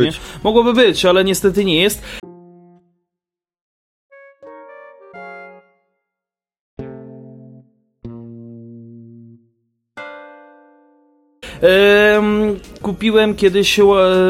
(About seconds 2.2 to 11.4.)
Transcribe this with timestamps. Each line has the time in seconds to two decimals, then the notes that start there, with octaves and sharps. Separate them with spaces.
2.23 F3
4.11 C#5
4.43 D#4 A#4 C#5
4.68 D5
5.00 G4
5.13 F#3 G#4 C#5 F5
6.79 C3 A3
8.05 A#2
9.97 D4 B4 C5 F5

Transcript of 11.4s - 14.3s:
Ehm, kupiłem kiedyś e,